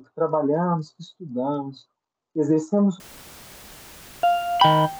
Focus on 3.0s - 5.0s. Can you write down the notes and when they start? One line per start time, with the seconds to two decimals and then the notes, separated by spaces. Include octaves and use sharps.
4.23 F5
4.61 D#3 G5 B5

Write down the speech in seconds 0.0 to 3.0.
que trabalhamos, que estudamos, que exercemos